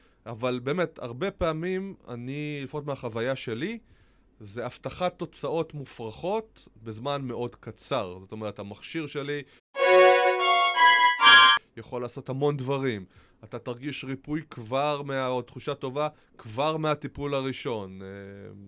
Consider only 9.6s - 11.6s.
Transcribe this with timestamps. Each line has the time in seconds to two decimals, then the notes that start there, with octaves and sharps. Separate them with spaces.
9.76 F#4 B4 C#5
10.39 F5 C#6
10.75 B5 G#6 C7
11.21 A#5 C6 D6 F6 G6 G#6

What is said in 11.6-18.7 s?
יכול לעשות המון דברים. אתה תרגיש ריפוי כבר, מה... או תחושה טובה, כבר מהטיפול הראשון.